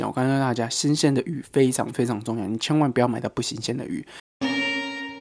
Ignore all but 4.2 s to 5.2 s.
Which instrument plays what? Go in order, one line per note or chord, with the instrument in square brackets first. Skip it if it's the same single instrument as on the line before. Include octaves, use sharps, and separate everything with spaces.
[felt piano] C#4 [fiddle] A#4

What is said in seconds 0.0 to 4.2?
我刚刚大家，新鲜的鱼非常非常重要，你千万不要买到不新鲜的鱼。